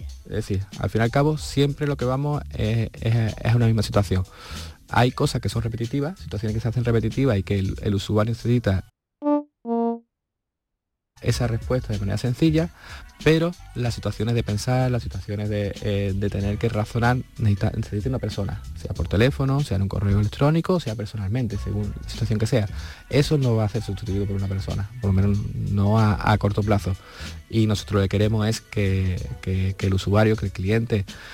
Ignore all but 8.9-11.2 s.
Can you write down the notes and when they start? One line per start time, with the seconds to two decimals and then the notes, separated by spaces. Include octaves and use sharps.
9.24 D4
9.66 A#3